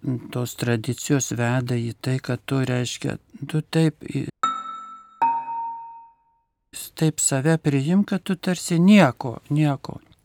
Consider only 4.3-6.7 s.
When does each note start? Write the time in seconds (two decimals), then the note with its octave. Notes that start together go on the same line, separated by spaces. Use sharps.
4.43 E6
5.22 A#5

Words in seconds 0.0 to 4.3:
tos tradicijos veda į tai, kad tu, reiškia, tu taip,